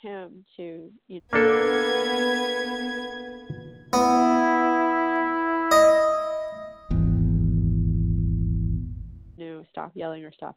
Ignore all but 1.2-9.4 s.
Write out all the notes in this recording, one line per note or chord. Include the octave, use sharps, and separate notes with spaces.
A#3 B3 D4 A4 G#6
B3 E4
D#5
D#1 G#1 E2